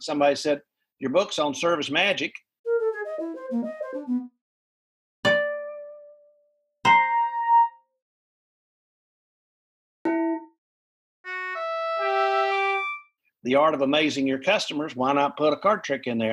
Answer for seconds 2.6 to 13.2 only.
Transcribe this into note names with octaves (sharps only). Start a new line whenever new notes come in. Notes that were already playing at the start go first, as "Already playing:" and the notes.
A#4
A4
G#4
D#5
E4
C5
A#3
D#5
C5
D4
B3
D5
C5 A#5
E4
F#4
E5
G4
D6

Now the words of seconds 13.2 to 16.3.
the art of amazing your customers. Why not put a card trick in there?